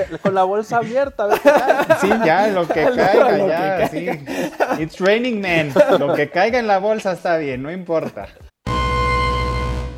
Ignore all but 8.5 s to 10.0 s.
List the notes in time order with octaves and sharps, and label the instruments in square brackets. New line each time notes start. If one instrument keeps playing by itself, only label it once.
[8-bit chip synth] B1 [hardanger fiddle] B4 C6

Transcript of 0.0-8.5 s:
con la bolsa abierta. Sí, ya, lo que Lo- caiga, lo ya, que sí. It's raining men. Lo que caiga en la bolsa está bien, no importa.